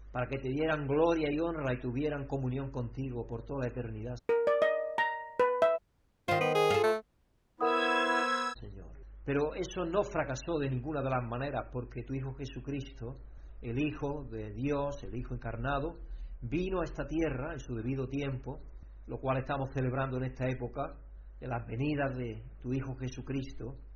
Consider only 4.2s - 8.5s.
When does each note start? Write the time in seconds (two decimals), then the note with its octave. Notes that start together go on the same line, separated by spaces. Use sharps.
4.29 A#4
4.47 D5
4.62 D#5
4.98 A#5
5.40 B4
5.62 E5
6.28 D#3 F4 C5
6.41 B3
6.55 G#4
6.70 F4 A4
6.84 A3
7.61 B3 E4 A#4 C5 F#5 D#6 E6 G#6